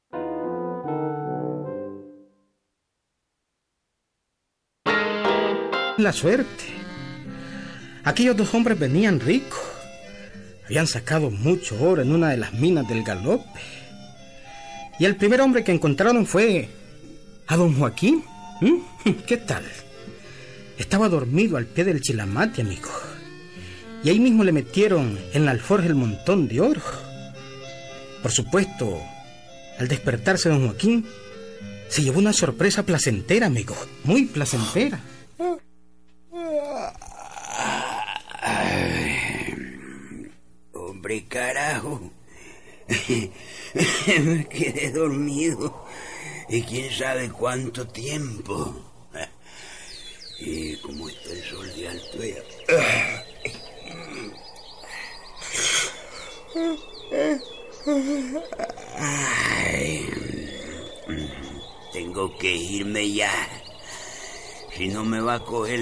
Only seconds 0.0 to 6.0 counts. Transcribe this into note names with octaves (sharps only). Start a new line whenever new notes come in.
E2 B3 D#4 F4 B4
F2 F3
D3 D#3 A4 F#5
B1
G2 C5
G#3 D#4 A4 A#4 C#6 F6 A#6
E3 A#3 G4 A#4
C4 F5